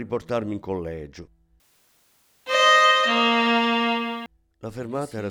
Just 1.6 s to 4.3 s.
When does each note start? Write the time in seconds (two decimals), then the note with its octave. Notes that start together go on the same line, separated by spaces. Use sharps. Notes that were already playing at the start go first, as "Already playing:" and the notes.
2.47 C5 D#5
3.06 A#3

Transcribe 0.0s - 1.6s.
riportarmi in collegio.